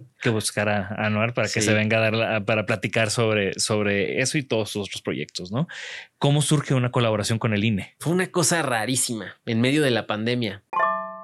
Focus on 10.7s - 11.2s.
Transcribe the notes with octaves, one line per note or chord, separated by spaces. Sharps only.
E5 A5 C6 D6